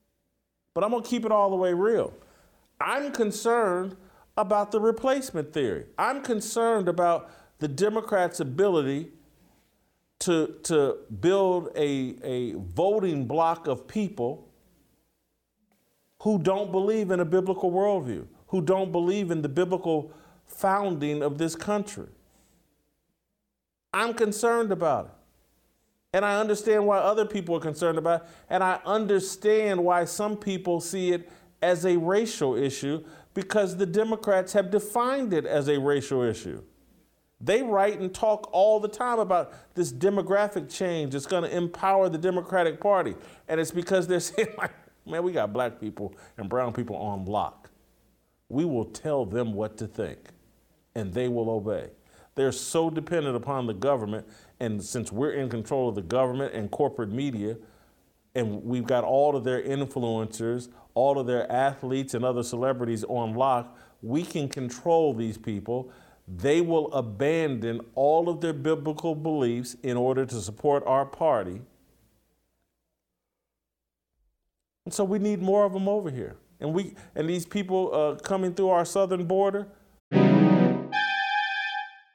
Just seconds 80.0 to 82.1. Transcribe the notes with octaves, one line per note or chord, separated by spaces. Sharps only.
C#3 E3 F#3 G3 B3 D#4
G5 G#5 G6 A6